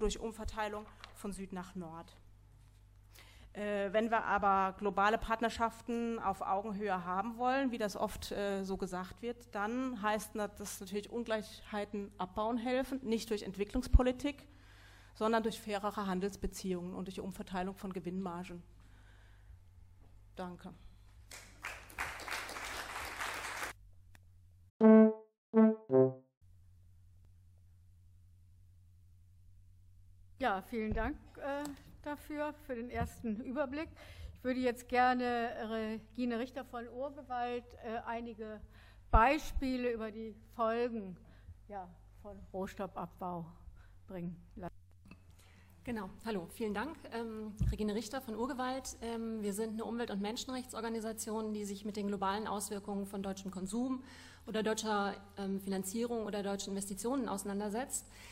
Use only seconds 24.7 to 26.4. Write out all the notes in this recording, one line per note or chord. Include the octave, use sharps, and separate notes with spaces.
A3
A3
C3